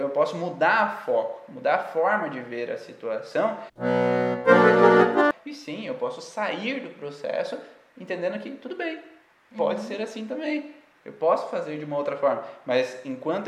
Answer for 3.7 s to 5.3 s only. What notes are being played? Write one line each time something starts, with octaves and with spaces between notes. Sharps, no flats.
B2 F#3 B3
B2 F#3 A#3 D4 A#4 C5
A4 B4
G#4 A#4
F#4 G#4
D4 F4 G4